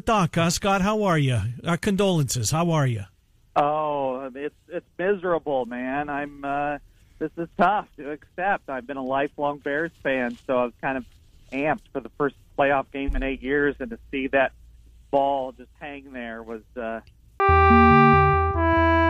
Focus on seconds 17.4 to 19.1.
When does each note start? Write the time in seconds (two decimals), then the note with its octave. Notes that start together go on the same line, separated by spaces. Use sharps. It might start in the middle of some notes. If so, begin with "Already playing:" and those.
Already playing: G4
17.48 E2
17.70 A#3
17.90 D3
18.12 E2
18.33 E2
18.54 E2 E4
18.76 E2